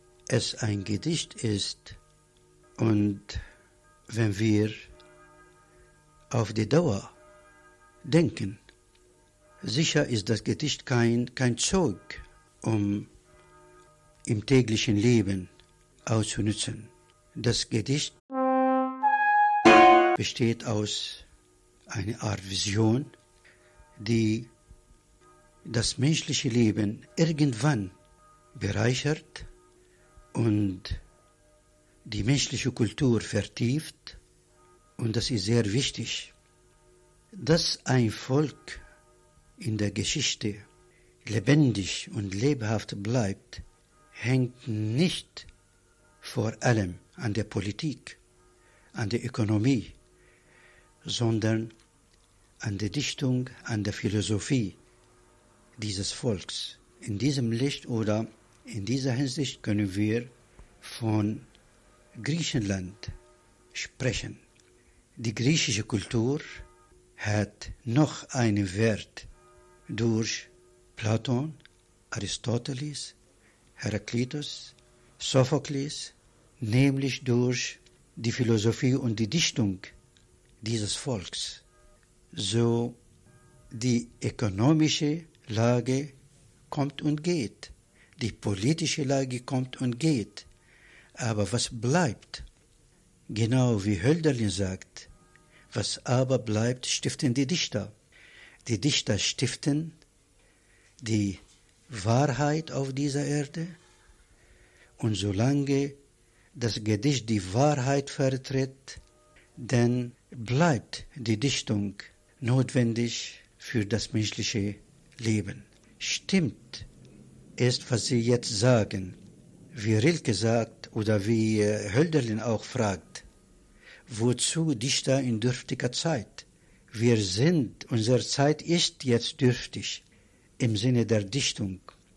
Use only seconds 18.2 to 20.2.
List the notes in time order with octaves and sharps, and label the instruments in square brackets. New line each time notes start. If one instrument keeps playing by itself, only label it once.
[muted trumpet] C4
G#5
[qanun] F4 C#5 D#5 [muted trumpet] F#5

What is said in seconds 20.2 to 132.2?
besteht aus einer Art Vision, die das menschliche Leben irgendwann bereichert und die menschliche Kultur vertieft und das ist sehr wichtig, dass ein Volk in der Geschichte lebendig und lebhaft bleibt, hängt nicht vor allem an der Politik, an der Ökonomie, sondern an der Dichtung, an der Philosophie dieses Volks. In diesem Licht oder In dieser Hinsicht können wir von Griechenland sprechen. Die griechische Kultur hat noch einen Wert durch Platon, Aristoteles, Heraklitus, Sophokles, nämlich durch die Philosophie und die Dichtung dieses Volks. So die ökonomische Lage kommt und geht, die politische Lage kommt und geht, aber was bleibt? Genau wie Hölderlin sagt, was aber bleibt, stiften die Dichter. Die Dichter stiften die Wahrheit auf dieser Erde und solange das Gedicht die Wahrheit vertritt, dann bleibt die Dichtung notwendig für das menschliche Leben. Stimmt ist, was Sie jetzt sagen, wie Rilke sagt oder wie äh, Hölderlin auch fragt, wozu Dichter in dürftiger Zeit? Wir sind, unsere Zeit ist jetzt dürftig im Sinne der Dichtung,